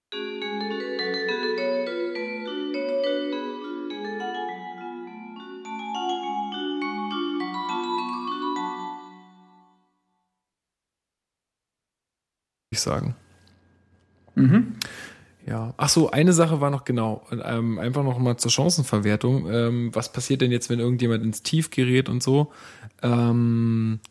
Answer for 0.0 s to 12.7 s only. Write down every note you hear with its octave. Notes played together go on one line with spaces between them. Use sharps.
A3 C#4 F#4 G#4
G#3 G#4
A4
C#4 F#4
B4
F#3 A4
A4
B3 F#4 G#4
A4
B3 C#5
F4 B4
A3 B4
D4 F#4
B3 C#5
C#5
D4 F#4 B4
B3 G#4
D4 F4
G#3 G#4
A4
B3 F4 F#5
G#5
F#3
B3 F4
A3
C#4 F#4
A3 A5
G#5
C#4 F4 F#5
G#5
G#3
D4 F#4
G#3 C#6
D4 F4 D6
F#3 C#6
B5
B3 F4 A5
B5
B3 C#6
C#6
D6
D4 F#4 C#6
B5
F#3 A5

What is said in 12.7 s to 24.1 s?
ich sagen. Mhm. Ja. Ach so, eine Sache war noch genau, ähm, einfach noch mal zur Chancenverwertung. Ähm, was passiert denn jetzt, wenn irgendjemand ins Tief gerät und so? Ähm,